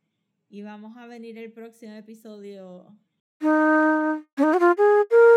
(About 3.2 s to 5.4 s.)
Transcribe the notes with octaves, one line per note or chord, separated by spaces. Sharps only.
D#4
C#4
D#4
F#4
F4
G#4
A#4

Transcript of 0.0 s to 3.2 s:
Y vamos a venir el próximo episodio